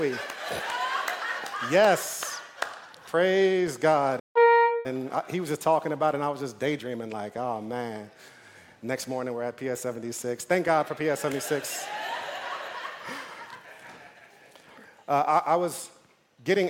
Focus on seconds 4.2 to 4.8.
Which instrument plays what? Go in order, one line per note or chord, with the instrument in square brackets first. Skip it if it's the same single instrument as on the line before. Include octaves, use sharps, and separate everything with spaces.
[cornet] A#4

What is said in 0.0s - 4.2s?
we? Yes. Praise God.